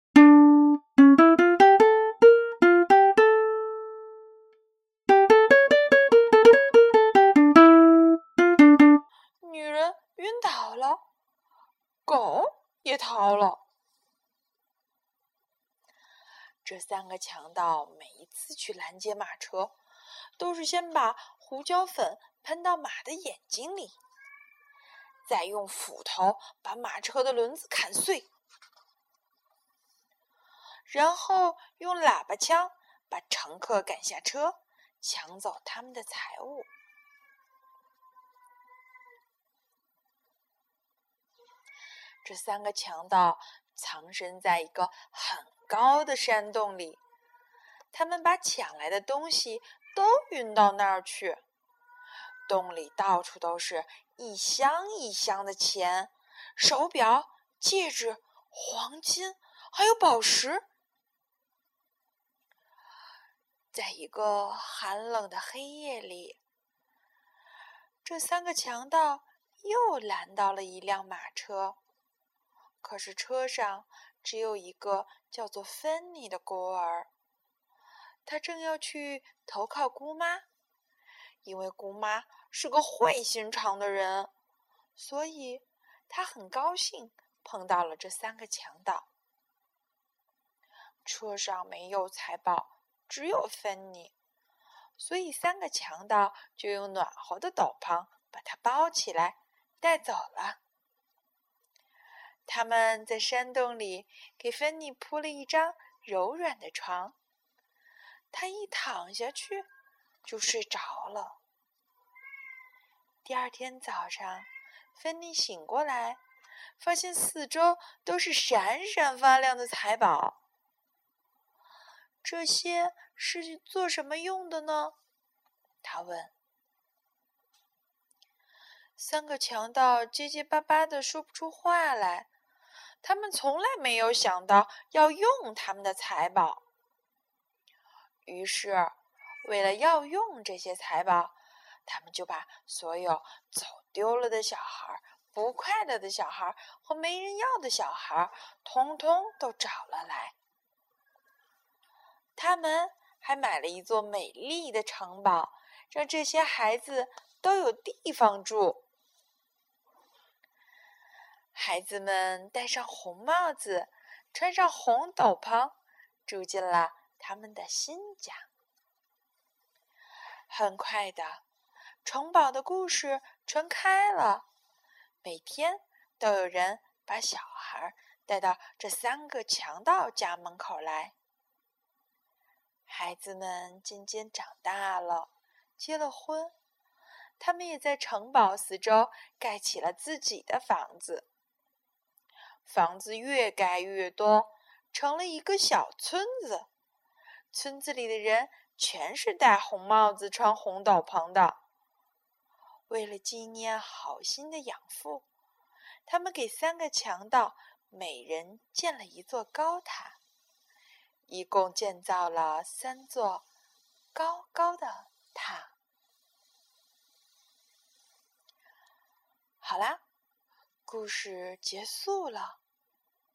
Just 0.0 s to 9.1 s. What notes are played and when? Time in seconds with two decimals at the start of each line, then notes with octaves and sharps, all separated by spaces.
0.16 D4
0.98 C#4
1.18 E4
1.39 F4
1.60 G4
1.80 A4
2.22 A#4
2.62 F4
2.90 G4
3.17 A4
5.09 G4
5.30 A4
5.51 C#5
5.71 D5
5.92 C#5
6.12 A#4
6.33 A4
6.45 A#4
6.53 C#5
6.74 A#4
6.94 A4
7.15 G4
7.36 D4
7.56 E4
8.38 F4
8.59 D4
8.79 D4